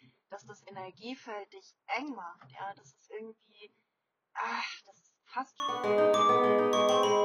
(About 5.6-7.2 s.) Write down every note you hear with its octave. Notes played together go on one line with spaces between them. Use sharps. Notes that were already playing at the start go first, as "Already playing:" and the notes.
Already playing: D4 C#6
B3
G#3
D#4
G#3 D6
B3
G#3
D#4
G#3 C#6
C4 C#6
G#3 B5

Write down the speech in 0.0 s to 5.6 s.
dass das Energiefeld dich eng macht, ja, dass es irgendwie, ach, das ist fast